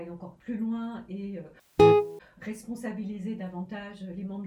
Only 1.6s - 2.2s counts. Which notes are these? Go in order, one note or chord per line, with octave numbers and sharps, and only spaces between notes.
A2 E3 G#4